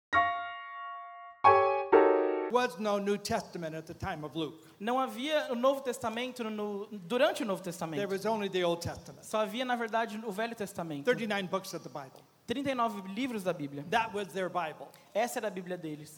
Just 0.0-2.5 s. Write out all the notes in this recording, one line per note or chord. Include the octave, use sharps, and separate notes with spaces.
F5 C#6 F6 A#6
G4 A4 C#5 G5 G#5 C#6
D#4 F#4 G4 A4 A#4 C#5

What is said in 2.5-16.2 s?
was no New Testament at the time of Luke. Não havia o Novo Testamento no, durante o Novo There Testamento. was only the Old Testament. Só havia, na verdade, o Velho Testamento. 39 books of the Bible. 39 livros da Bíblia. That was their Bible. Essa era a Bíblia deles.